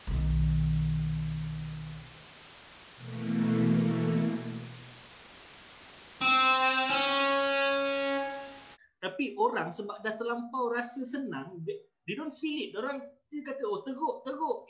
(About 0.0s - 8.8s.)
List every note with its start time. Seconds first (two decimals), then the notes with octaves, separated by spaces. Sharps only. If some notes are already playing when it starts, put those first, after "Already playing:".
0.07 B1 D#3
2.95 B2 E3 A3 A#3
6.21 C4
6.90 C#4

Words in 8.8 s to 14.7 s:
Tapi orang sebab dah terlampau rasa senang they, they don't feel it. Orang dia kata oh teruk teruk.